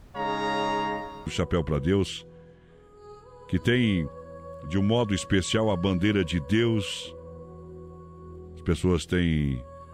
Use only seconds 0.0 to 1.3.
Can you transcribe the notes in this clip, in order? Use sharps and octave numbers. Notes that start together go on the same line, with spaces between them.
C#3 G#3 D#4 C#5 F5 A#5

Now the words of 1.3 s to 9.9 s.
o Chapéu para Deus, que tem de um modo especial a bandeira de Deus. As pessoas têm